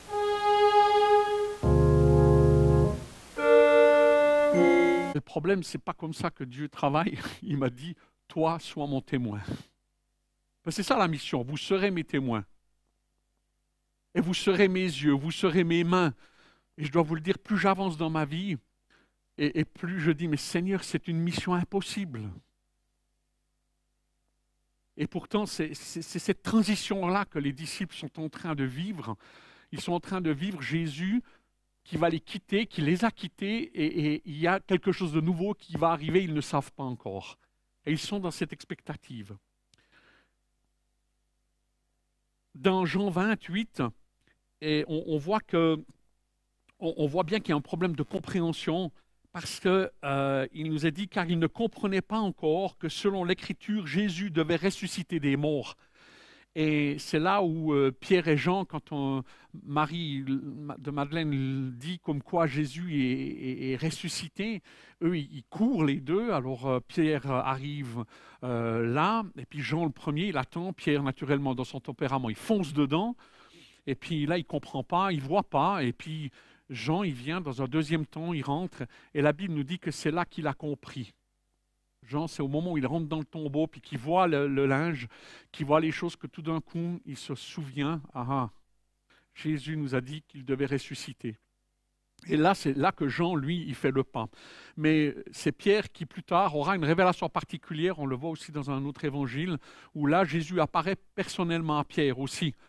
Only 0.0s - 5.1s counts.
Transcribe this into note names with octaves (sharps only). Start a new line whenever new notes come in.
G#4
D2 B2 F3 G#3
D4 A#4
F3 C#4 C7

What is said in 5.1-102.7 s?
le problème, c'est pas comme ça que Dieu travaille. Il m'a dit, toi, sois mon témoin. Ben, c'est ça la mission, vous serez mes témoins. Et vous serez mes yeux, vous serez mes mains. Et je dois vous le dire, plus j'avance dans ma vie, et, plus je dis, mais Seigneur, c'est une mission impossible. Et pourtant, c'est cette transition-là que les disciples sont en train de vivre. Ils sont en train de vivre Jésus qui va les quitter, qui les a quittés, et, il y a quelque chose de nouveau qui va arriver, ils ne savent pas encore. Et ils sont dans cette expectative. Dans Jean 28, et on, voit voit bien qu'il y a un problème de compréhension parce qu'il euh, nous est dit car il ne comprenait pas encore que selon l'Écriture, Jésus devait ressusciter des morts. Et c'est là où euh, Pierre et Jean, quand on, Marie de Madeleine dit comme quoi Jésus est, ressuscité, eux, ils, courent les deux. Alors euh, Pierre arrive là, et puis Jean le premier, il attend. Pierre, naturellement, dans son tempérament, il fonce dedans. Et puis là, il comprend pas, il voit pas. Et puis Jean, il vient dans un deuxième temps, il rentre. Et la Bible nous dit que c'est là qu'il a compris. Jean, c'est au moment où il rentre dans le tombeau, puis qu'il voit le, linge, qu'il voit les choses, que tout d'un coup, il se souvient, ah, ah Jésus nous a dit qu'il devait ressusciter. Et là, c'est là que Jean, lui, il fait le pas. Mais c'est Pierre qui, plus tard, aura une révélation particulière. On le voit aussi dans un autre évangile, où là, Jésus apparaît personnellement à Pierre aussi